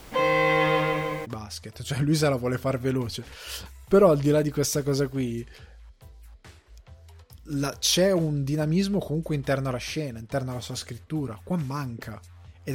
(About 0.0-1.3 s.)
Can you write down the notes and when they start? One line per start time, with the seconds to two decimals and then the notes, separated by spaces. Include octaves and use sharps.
0.14 D#3 C5